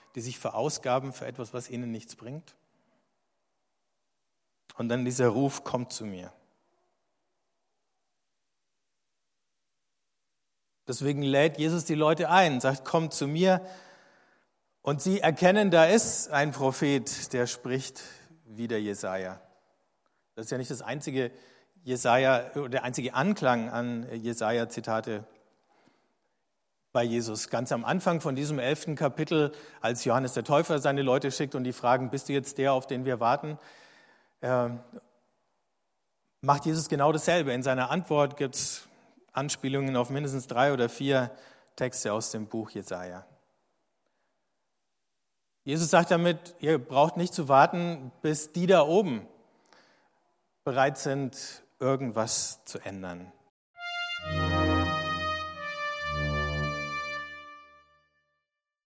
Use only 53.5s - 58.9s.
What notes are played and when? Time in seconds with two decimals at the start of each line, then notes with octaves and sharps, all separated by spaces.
53.77 F5
54.21 F2 D#3 D#5
55.55 D5
56.00 D2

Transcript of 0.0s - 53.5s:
die sich verausgaben für etwas, was ihnen nichts bringt. Und dann dieser Ruf, kommt zu mir. Deswegen lädt Jesus die Leute ein, sagt, kommt zu mir. Und sie erkennen, da ist ein Prophet, der spricht wie der Jesaja. Das ist ja nicht das einzige Jesaja, der einzige Anklang an Jesaja-Zitate bei Jesus. Ganz am Anfang von diesem elften Kapitel, als Johannes der Täufer seine Leute schickt und die fragen, bist du jetzt der, auf den wir warten? Äh, macht Jesus genau dasselbe. In seiner Antwort gibt es Anspielungen auf mindestens drei oder vier Texte aus dem Buch Jesaja. Jesus sagt damit, ihr braucht nicht zu warten, bis die da oben bereit sind, irgendwas zu ändern,